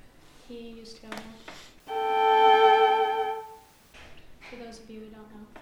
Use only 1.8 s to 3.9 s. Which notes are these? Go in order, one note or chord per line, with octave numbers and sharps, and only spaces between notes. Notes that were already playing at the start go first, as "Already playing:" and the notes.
A4 G5